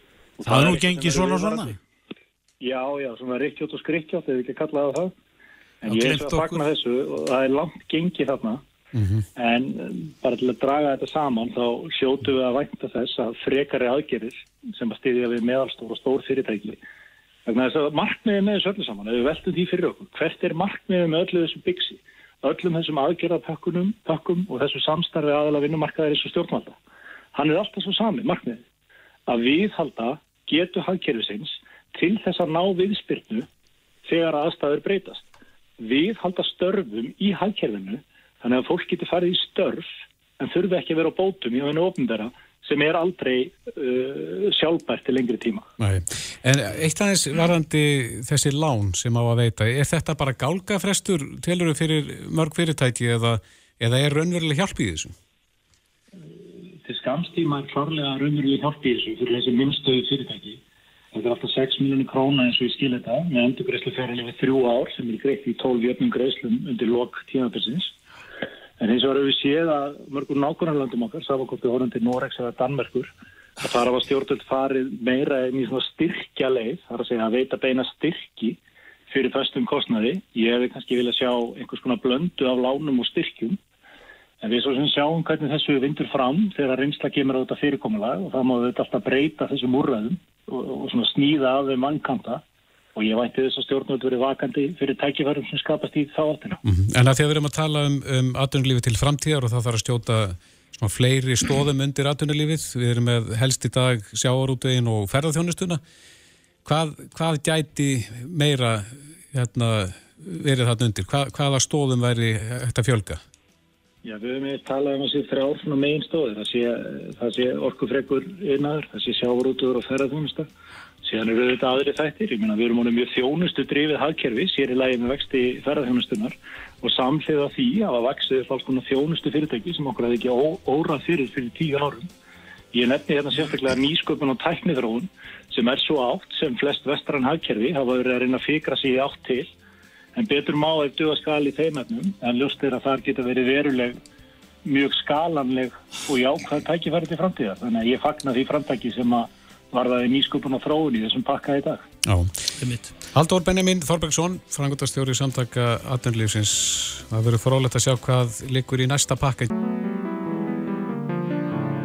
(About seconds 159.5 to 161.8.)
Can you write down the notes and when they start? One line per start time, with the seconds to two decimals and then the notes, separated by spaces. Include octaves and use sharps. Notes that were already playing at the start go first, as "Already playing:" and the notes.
Already playing: F#3 A3
159.63 B3
159.84 G3
160.05 E4
160.26 E3 G#3
160.47 B3
160.67 G3
160.88 D3 A#3
161.09 F3
161.31 D4
161.51 A2 C#3